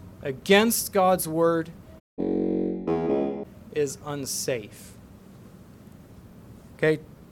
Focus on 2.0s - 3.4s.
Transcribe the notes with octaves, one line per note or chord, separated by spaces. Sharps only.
F#1
E2
C#2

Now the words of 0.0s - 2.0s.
against God's word